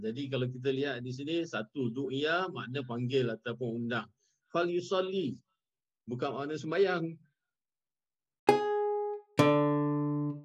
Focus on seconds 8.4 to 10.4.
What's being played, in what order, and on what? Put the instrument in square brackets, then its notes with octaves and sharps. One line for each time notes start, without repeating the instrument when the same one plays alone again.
[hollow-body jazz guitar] G#4
D3